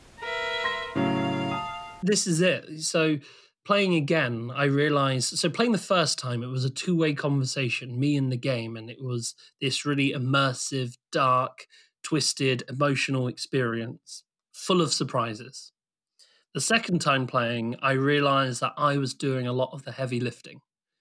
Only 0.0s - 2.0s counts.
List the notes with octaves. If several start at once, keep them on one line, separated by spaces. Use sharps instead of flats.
A#4 B4 E5
C6 A#6
A2 C#3 F#3 F5
A5 D#6